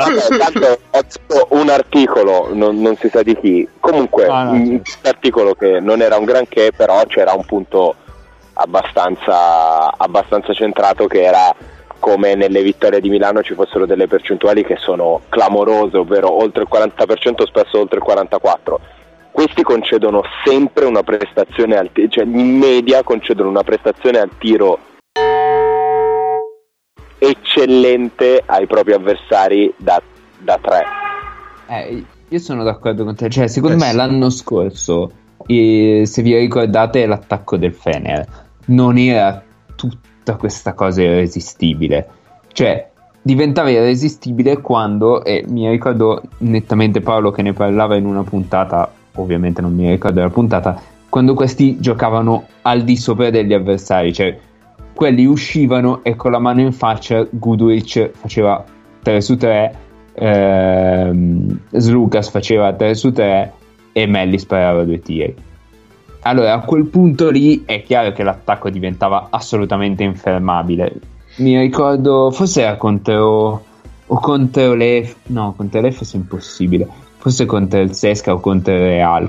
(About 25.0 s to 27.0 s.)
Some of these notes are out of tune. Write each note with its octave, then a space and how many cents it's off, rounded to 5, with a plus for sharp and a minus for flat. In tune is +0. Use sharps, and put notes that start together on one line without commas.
A4 +0 F#5 +20 A#5 +0